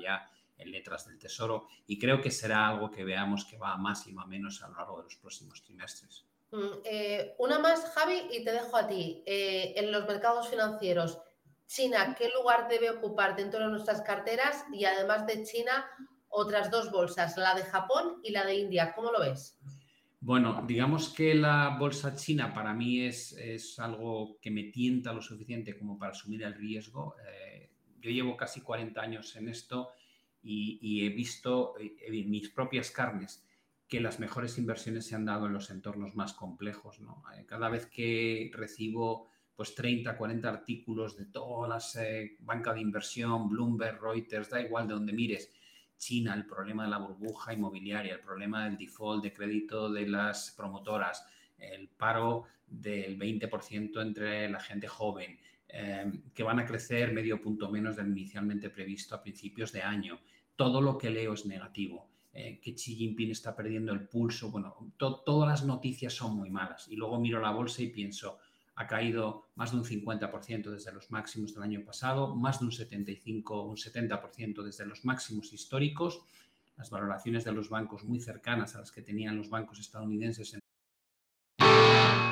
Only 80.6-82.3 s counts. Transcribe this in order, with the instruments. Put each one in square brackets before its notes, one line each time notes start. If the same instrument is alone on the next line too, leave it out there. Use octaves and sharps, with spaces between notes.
[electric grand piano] C#2 G4 A4 [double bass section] A#2 [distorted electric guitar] D#3 G3 [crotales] C#6